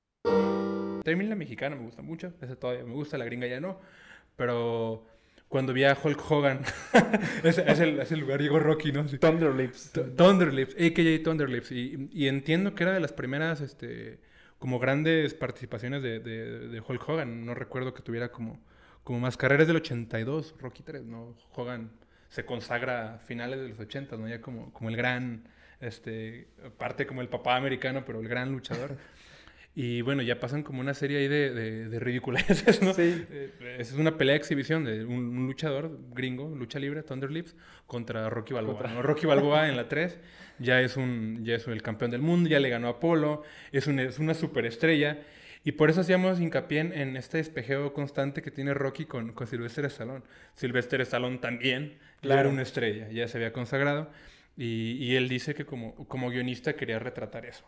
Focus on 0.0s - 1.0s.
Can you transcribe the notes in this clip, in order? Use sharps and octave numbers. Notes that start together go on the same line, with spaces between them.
G2 E3 G3 A#4